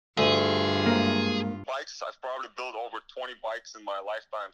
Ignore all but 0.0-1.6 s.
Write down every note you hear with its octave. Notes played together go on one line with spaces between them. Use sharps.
D2 G2 F4 G#4
G#2 A#3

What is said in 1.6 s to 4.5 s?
bikes. I've probably built over 20 bikes in my lifetime,